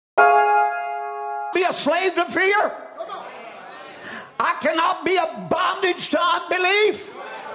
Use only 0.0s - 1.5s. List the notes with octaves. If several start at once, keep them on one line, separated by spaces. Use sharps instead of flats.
G#4 F5 G#5 C#6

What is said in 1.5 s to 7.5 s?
be a slave to fear. I cannot be a bondage to unbelief.